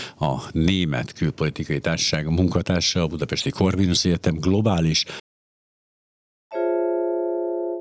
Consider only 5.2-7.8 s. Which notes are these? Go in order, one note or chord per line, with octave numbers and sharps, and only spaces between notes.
F4 G#4 C5 C#5 E5 A5